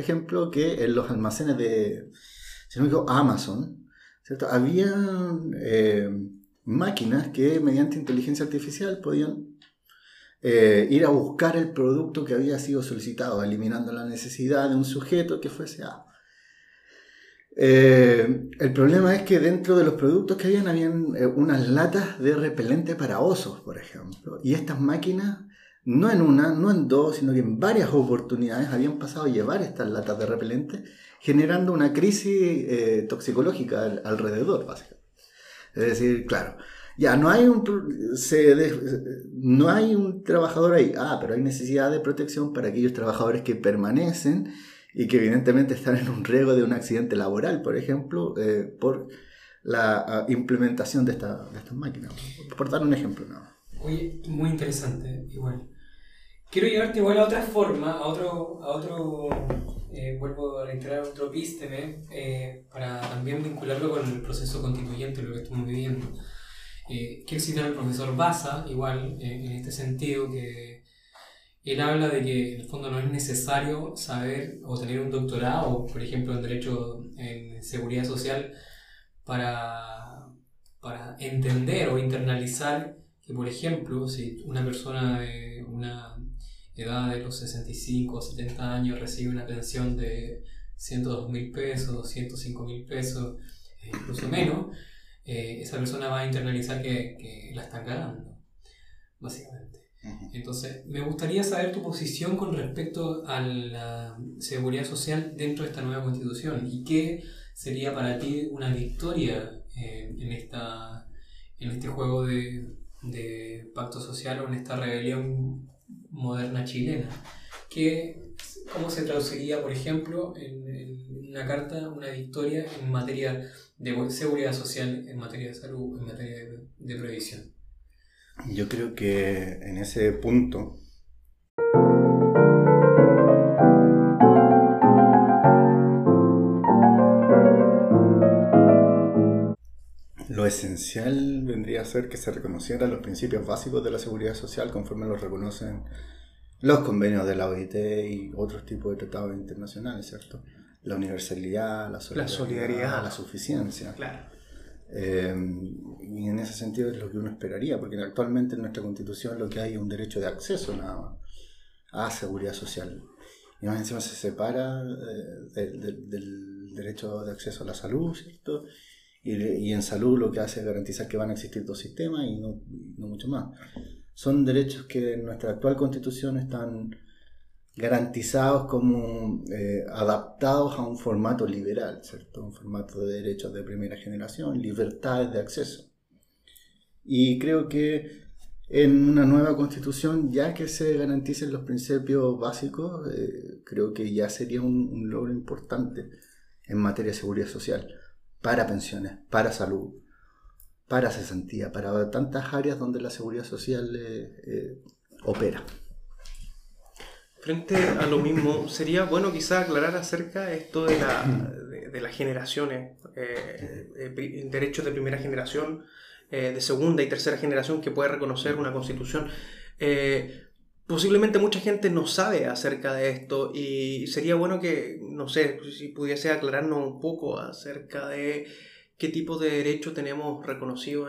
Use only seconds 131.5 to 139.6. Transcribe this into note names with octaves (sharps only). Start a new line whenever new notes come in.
A#4
C3 F3 A#3 A4
A4
A#4
A4
A4
D3 F3 G#3 A#4
A4 B4
A#4 C5
C#3 E3 A3 C4 B4 C#5
B4 C#5
C5 D5
C#5 D#5
C#3 E3 G3 B3 F5 G5
B2 F#3 A3 C4 F#5 G#5
F5 G5
F5 G5
B2 G#3 C4 G5 A5
F5 G5
F#5 G#5
F5 G5
C#3 F#3 A#3 G5 A5
A2 F3 A3 C4
A#5
A#2 G3 A#3 G5 A5
F#5 G#5
C5 D5
C5
B2 G3 A#3 B4 C#5
B4 C#5
C5 D5
A2 F3 A#3
C#5 D#5
A2 E3 G#3 B3 D#5 F5
D5 E5
A2 E3 G#3